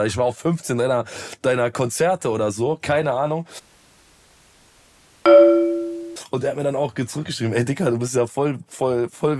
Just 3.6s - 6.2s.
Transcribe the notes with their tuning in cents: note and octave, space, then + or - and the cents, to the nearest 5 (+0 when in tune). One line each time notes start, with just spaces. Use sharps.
E4 +45 D5 -35